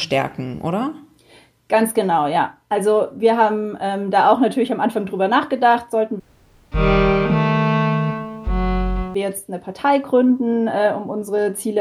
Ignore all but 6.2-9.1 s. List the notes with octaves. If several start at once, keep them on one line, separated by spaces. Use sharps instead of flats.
F1 D#3 G3
D#3 A3
F#1 F#3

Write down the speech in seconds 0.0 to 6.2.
stärken, oder? Ganz genau, ja. Also wir haben ähm, da auch natürlich am Anfang drüber nachgedacht, sollten